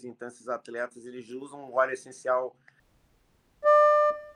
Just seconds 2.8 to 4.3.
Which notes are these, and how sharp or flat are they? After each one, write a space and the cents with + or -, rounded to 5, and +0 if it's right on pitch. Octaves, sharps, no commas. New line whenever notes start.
D5 +25